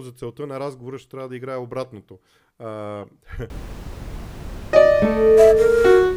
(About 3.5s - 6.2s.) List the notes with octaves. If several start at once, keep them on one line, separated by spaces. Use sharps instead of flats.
D5 D#5
A3 A4
E5
A#4
F#4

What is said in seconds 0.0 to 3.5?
за целта на разговора ще трябва да играе обратното. А,